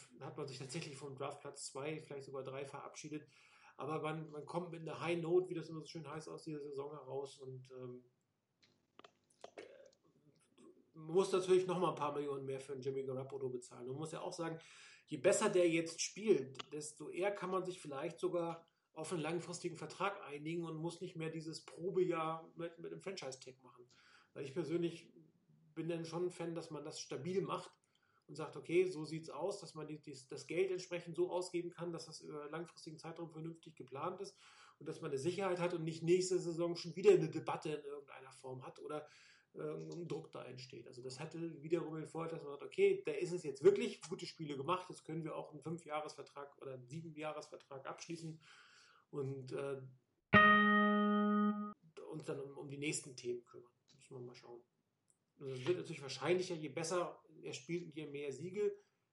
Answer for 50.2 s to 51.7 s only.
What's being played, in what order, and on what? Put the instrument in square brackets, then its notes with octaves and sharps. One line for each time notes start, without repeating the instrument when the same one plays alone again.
[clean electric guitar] G#3 D#5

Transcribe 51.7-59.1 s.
uns dann um, um die nächsten Themen kümmern. Müssen wir mal schauen. Also es wird natürlich wahrscheinlicher, je besser er spielt und je mehr Siege